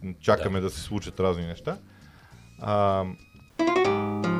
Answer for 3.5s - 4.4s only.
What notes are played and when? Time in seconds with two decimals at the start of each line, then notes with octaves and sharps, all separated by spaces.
3.59 E4
3.67 F4
3.76 F#4
3.84 G#2 G4
4.24 F3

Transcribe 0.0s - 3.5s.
чакаме да, да се случат разни неща. А,